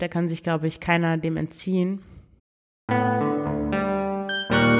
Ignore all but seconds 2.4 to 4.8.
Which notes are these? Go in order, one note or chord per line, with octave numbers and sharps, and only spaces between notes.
A2 B3
D3
D2
G3
G6
D#2 A#2 G3 A#4 C#6 F#6